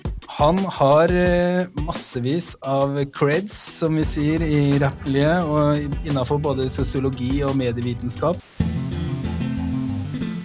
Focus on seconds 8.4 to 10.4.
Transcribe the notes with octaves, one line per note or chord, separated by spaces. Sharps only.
E2 F3 A3
C3
E2 D3 F3
C3
E2 F3 A3
C3 A3 C4
E2
C3
G2
D3
B3
F3 A3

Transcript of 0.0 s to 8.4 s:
Han har eh, massevis av creds, som vi sier i rappmiljøet, og innafor både sosiologi og medievitenskap,